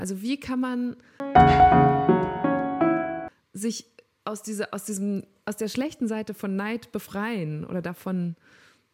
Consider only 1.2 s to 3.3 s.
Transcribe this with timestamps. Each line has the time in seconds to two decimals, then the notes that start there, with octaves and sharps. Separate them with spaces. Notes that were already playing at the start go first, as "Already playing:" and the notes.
Already playing: C#4
1.35 C#3 F#5
1.60 F#5
1.72 C#3
2.09 F#3
2.44 C#4
2.81 E4